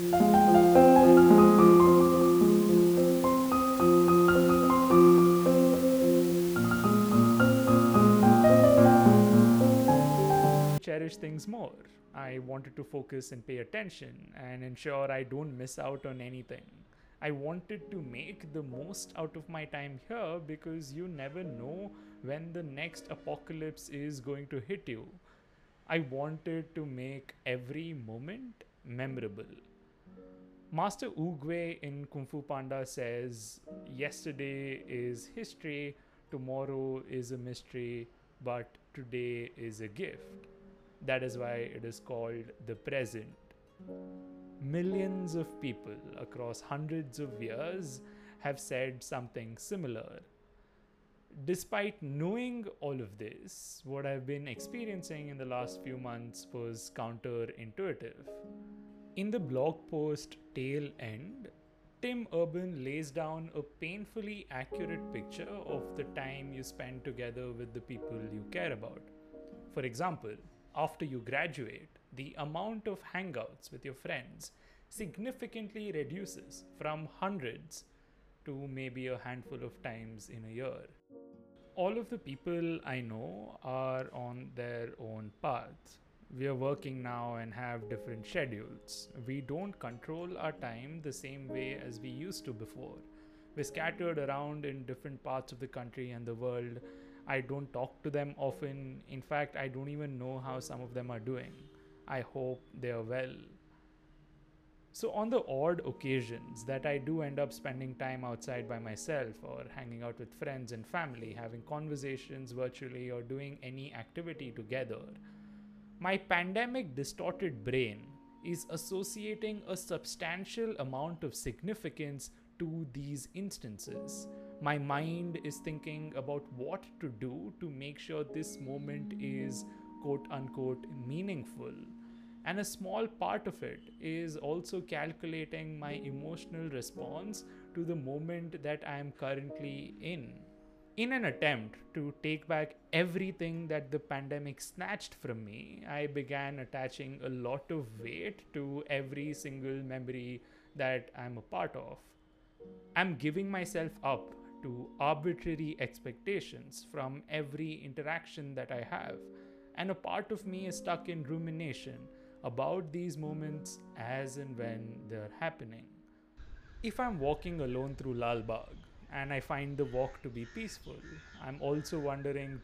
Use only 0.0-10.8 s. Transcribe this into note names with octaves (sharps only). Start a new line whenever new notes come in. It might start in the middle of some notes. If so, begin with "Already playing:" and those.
Already playing: F3
F5
G#3
G5
F3
F5
C4 G5
G#5
F3
F6
G#3
D#6
F3 D6
C6
C4
D6
F3
D6
G#3
F3
C4
C4 C6
C4 D#6
F3 D#6
F3 D#6
F6
C4
D#6
C4
C6
F3 D6
F3 D6
C4
C4
F3
F3
A#2 F6
D#6
F6
G#3 D#6
A#2 D#6
C4 F6
A#2 D#6
G#3 D#6
A#2 G5
D#5
C4
D5
A#2
G5
G#3
A#2
C4
D3 G#5
G3
G5
D3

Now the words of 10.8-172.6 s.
cherish things more. I wanted to focus and pay attention and ensure I don't miss out on anything. I wanted to make the most out of my time here because you never know when the next apocalypse is going to hit you. I wanted to make every moment memorable. Master Oogway in Kung Fu Panda says, Yesterday is history, tomorrow is a mystery, but today is a gift. That is why it is called the present. Millions of people across hundreds of years have said something similar. Despite knowing all of this, what I've been experiencing in the last few months was counterintuitive. In the blog post Tail End, Tim Urban lays down a painfully accurate picture of the time you spend together with the people you care about. For example, after you graduate, the amount of hangouts with your friends significantly reduces from hundreds to maybe a handful of times in a year. All of the people I know are on their own paths. We are working now and have different schedules. We don't control our time the same way as we used to before. We're scattered around in different parts of the country and the world. I don't talk to them often. In fact, I don't even know how some of them are doing. I hope they are well. So, on the odd occasions that I do end up spending time outside by myself or hanging out with friends and family, having conversations virtually, or doing any activity together, my pandemic distorted brain is associating a substantial amount of significance to these instances. My mind is thinking about what to do to make sure this moment is quote unquote meaningful and a small part of it is also calculating my emotional response to the moment that I am currently in. In an attempt to take back everything that the pandemic snatched from me, I began attaching a lot of weight to every single memory that I'm a part of. I'm giving myself up to arbitrary expectations from every interaction that I have, and a part of me is stuck in rumination about these moments as and when they're happening. If I'm walking alone through Lal Bagh and I find the walk to be peaceful, I'm also wondering